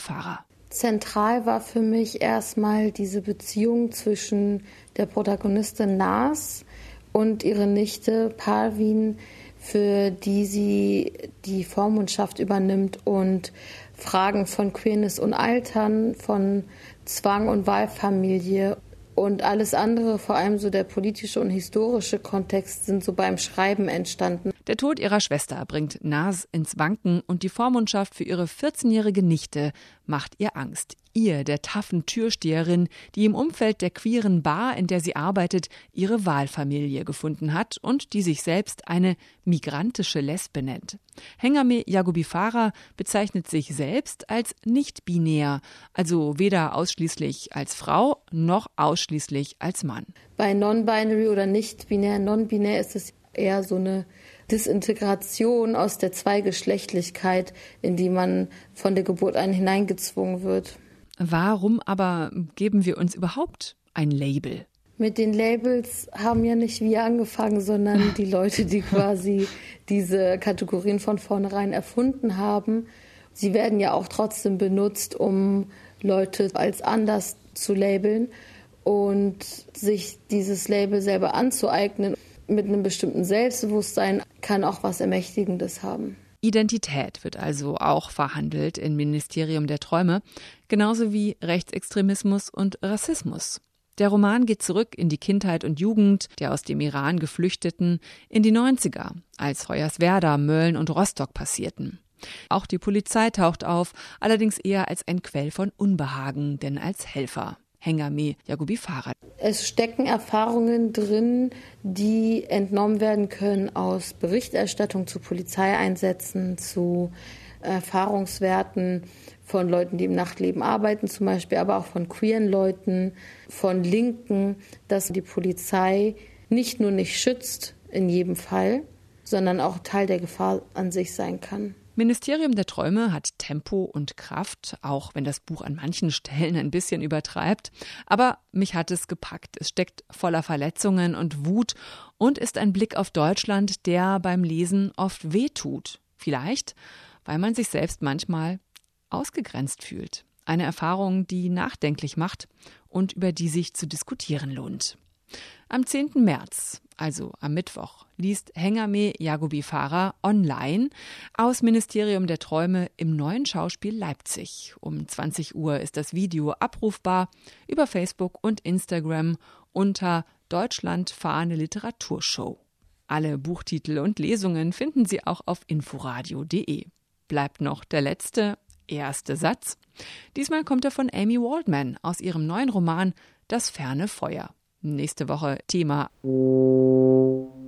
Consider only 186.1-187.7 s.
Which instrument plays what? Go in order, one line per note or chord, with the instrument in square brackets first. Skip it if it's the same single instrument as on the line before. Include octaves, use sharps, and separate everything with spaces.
[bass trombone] C3